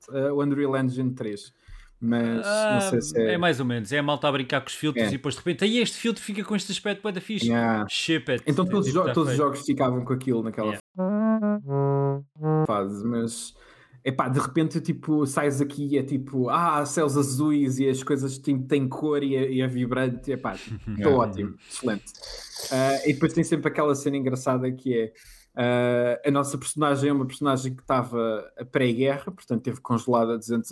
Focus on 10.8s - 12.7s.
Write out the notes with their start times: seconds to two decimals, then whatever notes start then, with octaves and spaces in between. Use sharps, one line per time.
10.98 F#3
11.09 G#3
11.22 A3
11.41 G#3
11.61 C#3
12.38 D#3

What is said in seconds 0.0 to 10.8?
uh, o Unreal Engine 3 mas ah, não sei se é... é... mais ou menos, é a malta a brincar com os filtros é. e depois de repente aí este filtro fica com este aspecto bem da fixe. Yeah. Ship it. Então todos, é, tipo, todos os jogos ficavam com aquilo naquela yeah.